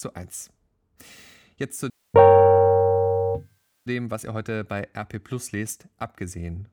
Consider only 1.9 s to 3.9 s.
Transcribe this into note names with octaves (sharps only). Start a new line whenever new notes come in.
G2 A#4 C#5 G5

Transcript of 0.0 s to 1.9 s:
zu 1. Jetzt zu